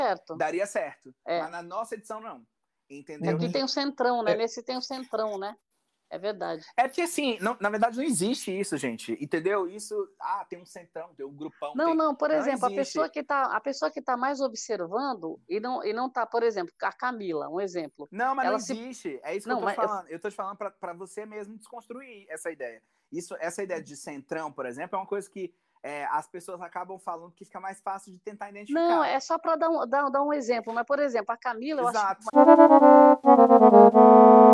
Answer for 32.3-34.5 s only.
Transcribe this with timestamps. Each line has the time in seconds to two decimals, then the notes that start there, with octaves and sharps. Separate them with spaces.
32.36 C4 D4
32.46 D4 E4
32.57 D4 E4
32.69 C#4 D#4
32.81 C4 D4
33.26 B3 C#4
33.37 A#3 C4
33.49 A#3 C4
33.60 A3 B3
33.71 G#3 A#3
33.94 A3 B3